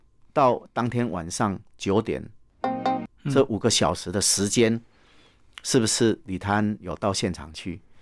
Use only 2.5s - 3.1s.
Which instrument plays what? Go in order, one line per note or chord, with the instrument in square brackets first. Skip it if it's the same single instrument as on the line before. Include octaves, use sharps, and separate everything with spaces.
[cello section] A#2 F#3 A#3 D#4 [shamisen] C4
[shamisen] C4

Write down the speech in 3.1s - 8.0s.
这五个小时的时间，是不是李滩有到现场去？